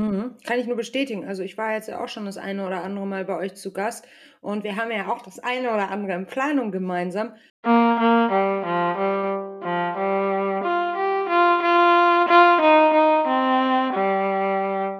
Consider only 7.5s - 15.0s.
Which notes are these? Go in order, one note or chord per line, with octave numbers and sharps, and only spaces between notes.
A#3
A#3
G3
F3
G3
F3
G3
F4
G4
F4
F4
F4
D#4
D#4
C4
G3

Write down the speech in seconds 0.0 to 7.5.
Mhm. Kann ich nur bestätigen. Also ich war jetzt ja auch schon das eine oder andere Mal bei euch zu Gast und wir haben ja auch das eine oder andere in Planung gemeinsam